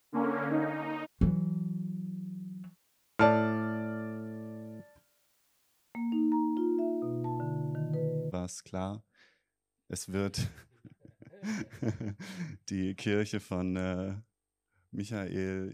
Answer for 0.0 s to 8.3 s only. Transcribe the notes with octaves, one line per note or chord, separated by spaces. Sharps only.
D3 A#3 C#4
D#4
E3 F#3
A2 D5 A5 F6
A#3
D#4
A#5
F4
E5
B2
A5
D3
D#3
B4